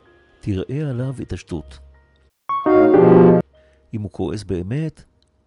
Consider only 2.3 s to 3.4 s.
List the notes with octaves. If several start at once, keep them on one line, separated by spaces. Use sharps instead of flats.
C#6
A2 D#4 F#4 F5
B2 F3 D4 G4 G#4